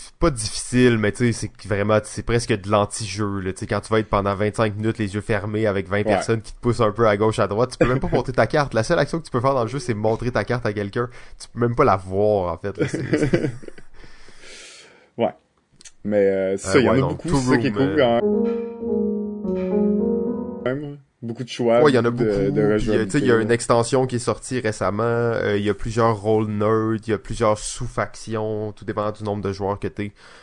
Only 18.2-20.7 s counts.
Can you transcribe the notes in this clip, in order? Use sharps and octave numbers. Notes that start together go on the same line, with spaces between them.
G#3
A#3
A#3
G#3
F#3
G#3
A#3
B3